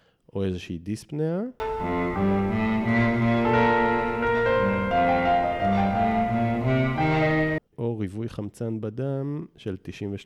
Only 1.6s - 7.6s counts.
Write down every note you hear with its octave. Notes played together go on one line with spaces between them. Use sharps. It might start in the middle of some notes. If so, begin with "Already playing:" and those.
Already playing: A4
F2
G2 G4
A2
A#2
A#2
A4
A#2 A#4
A#4
C5
G2
C5
F2 F5
G5
F5
D#5
G2 F5
G5
A2 F5
F5
A#2
C3
D#3 G5
D#5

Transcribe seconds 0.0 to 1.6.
או איזושהי דיספניה,